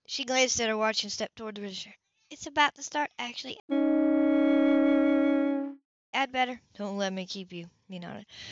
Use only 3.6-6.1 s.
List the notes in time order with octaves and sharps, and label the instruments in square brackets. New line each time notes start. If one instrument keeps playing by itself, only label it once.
[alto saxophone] C#4 [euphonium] D#4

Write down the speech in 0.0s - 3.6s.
She glanced at her watch and stepped toward the register. It's about to start, actually.